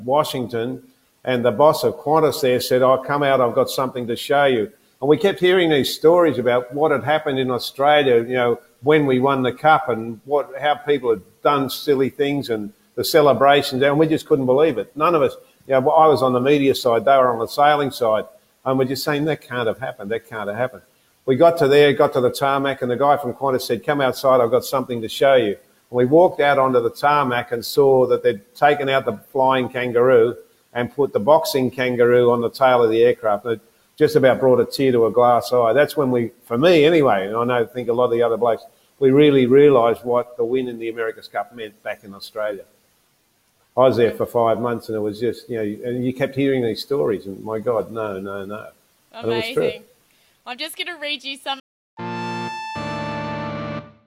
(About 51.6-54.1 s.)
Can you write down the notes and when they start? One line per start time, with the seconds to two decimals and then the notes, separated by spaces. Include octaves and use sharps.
51.99 A#2 F3 A5
52.76 D#2 A2 D4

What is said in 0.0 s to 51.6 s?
Washington, and the boss of Qantas there said, "I'll oh, come out. I've got something to show you." And we kept hearing these stories about what had happened in Australia, you know, when we won the cup and what how people had done silly things and the celebrations, and we just couldn't believe it. None of us you know, I was on the media side, they were on the sailing side, and we're just saying that can't have happened. That can't have happened. We got to there, got to the tarmac, and the guy from Qantas said, "Come outside. I've got something to show you." And we walked out onto the tarmac and saw that they'd taken out the flying kangaroo and put the boxing kangaroo on the tail of the aircraft. It just about brought a tear to a glass eye. That's when we, for me anyway, and I know think a lot of the other blokes, we really realised what the win in the America's Cup meant back in Australia. I was there for five months, and it was just you know, and you kept hearing these stories, and my God, no, no, no. Amazing. I'm just going to read you some